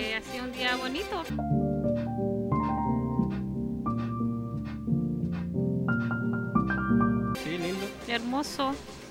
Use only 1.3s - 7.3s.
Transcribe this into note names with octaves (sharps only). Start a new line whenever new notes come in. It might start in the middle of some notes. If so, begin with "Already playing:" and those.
Already playing: D2
F5
D3 G3 A#3
D5
A#2 D5
G5
G3 A#3
D2 C6
A#5
G5
A#5
C3 A#3
C2
C3 G3 A#3
A#2 D6
A#3
D2
D3 F3 A#3
F2
C3 G3 A#3
A#2 F6
F6
G3 A#3
F6
C2 D6
G6
F6
A#2 G3 A#3
D6